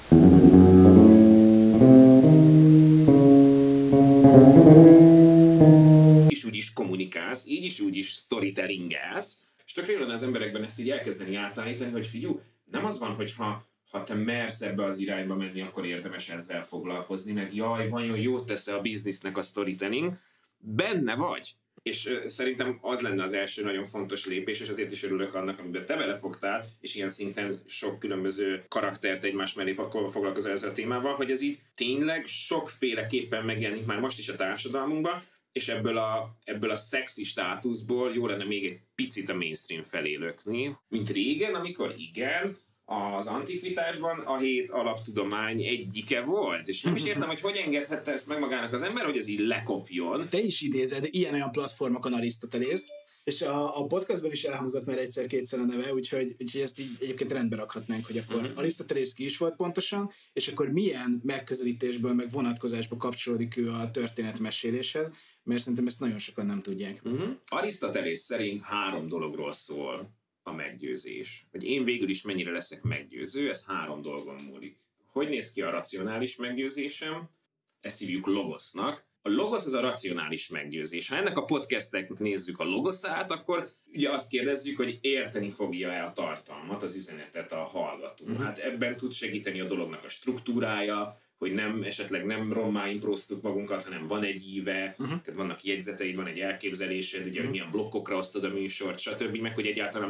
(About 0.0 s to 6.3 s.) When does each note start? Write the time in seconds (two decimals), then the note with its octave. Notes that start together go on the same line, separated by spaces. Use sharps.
0.12 E2
0.23 F#2
0.33 F#2
0.43 E2
0.53 F#2
0.85 G#2
0.96 A2
1.74 A2
1.81 C3
2.23 D#3
3.08 C#3
3.93 C#3
4.24 C#3
4.34 C3
4.45 C#3
4.56 E3
4.66 D#3
4.77 E3
5.61 D#3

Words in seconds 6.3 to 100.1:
is úgy is kommunikálsz, így is úgy is storytellingelsz, és tökre az emberekben ezt így elkezdeni átállítani, hogy figyú, nem az van, hogy ha, ha te mersz ebbe az irányba menni, akkor érdemes ezzel foglalkozni, meg jaj, vajon jót tesz a biznisznek a storytelling, benne vagy. És szerintem az lenne az első nagyon fontos lépés, és azért is örülök annak, amiben te belefogtál, és ilyen szinten sok különböző karaktert egymás mellé foglalkozol ezzel a témával, hogy ez így tényleg sokféleképpen megjelenik már most is a társadalmunkban, és ebből a, ebből a szexi státuszból jó lenne még egy picit a mainstream felé lökni, mint régen, amikor igen, az antikvitásban a hét alaptudomány egyike volt, és nem is értem, hogy hogy engedhette ezt meg magának az ember, hogy ez így lekopjon. Te is idézed ilyen-olyan platformokon Arisztotelészt, és a, a podcastban is elhangzott már egyszer-kétszer a neve, úgyhogy, úgyhogy ezt így egyébként rendbe rakhatnánk, hogy akkor uh-huh. Arisztotelész ki is volt pontosan, és akkor milyen megközelítésből, meg vonatkozásból kapcsolódik ő a történetmeséléshez, mert szerintem ezt nagyon sokan nem tudják. Uh-huh. Arisztotelész szerint három dologról szól a meggyőzés. Hogy én végül is mennyire leszek meggyőző, ez három dolgon múlik. Hogy néz ki a racionális meggyőzésem? Ezt hívjuk logosznak. A logosz az a racionális meggyőzés. Ha ennek a podcastnek nézzük a logoszát, akkor ugye azt kérdezzük, hogy érteni fogja-e a tartalmat, az üzenetet a hallgató. Uh-huh. Hát ebben tud segíteni a dolognak a struktúrája, hogy nem esetleg nem rommá improztuk magunkat, hanem van egy íve, uh-huh. tehát vannak jegyzeteid, van egy elképzelésed, ugye, uh-huh. hogy mhm. milyen blokkokra osztod a műsort, stb., meg hogy egyáltalán